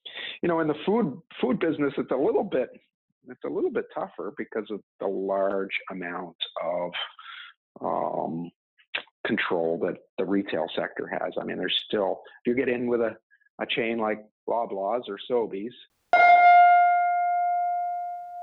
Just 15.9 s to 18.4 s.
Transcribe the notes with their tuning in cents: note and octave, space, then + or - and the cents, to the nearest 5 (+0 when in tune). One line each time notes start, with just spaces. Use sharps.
F5 +20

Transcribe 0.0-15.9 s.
you know in the food food business it's a little bit it's a little bit tougher because of the large amount of um, control that the retail sector has. I mean, there's still, if you get in with a, a chain like Loblaws or Sobeys,